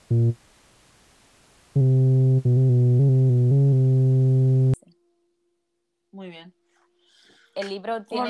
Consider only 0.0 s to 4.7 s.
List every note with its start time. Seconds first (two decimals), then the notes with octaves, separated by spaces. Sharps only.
0.10 A#2
1.76 C#3
1.81 C3
2.45 B2
2.57 C3
2.69 B2
2.99 C#3
3.09 C3
3.30 B2
3.51 C#3
3.72 C3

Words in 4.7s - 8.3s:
Muy bien. El libro tiene.